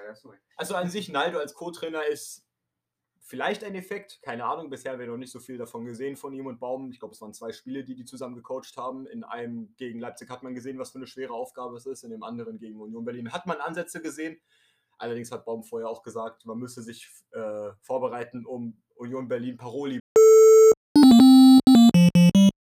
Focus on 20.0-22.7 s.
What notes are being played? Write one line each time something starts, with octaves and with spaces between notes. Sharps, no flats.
A4
D4
C4
A#3
C4
C4
A#3
F3
F3
G3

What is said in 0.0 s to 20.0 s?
ja, so. Also an sich, Naldo als Co-Trainer ist vielleicht ein Effekt, keine Ahnung. Bisher haben wir noch nicht so viel davon gesehen von ihm und Baum. Ich glaube, es waren zwei Spiele, die die zusammen gecoacht haben. In einem gegen Leipzig hat man gesehen, was für eine schwere Aufgabe es ist. In dem anderen gegen Union Berlin hat man Ansätze gesehen. Allerdings hat Baum vorher auch gesagt, man müsse sich äh, vorbereiten, um Union Berlin Paroli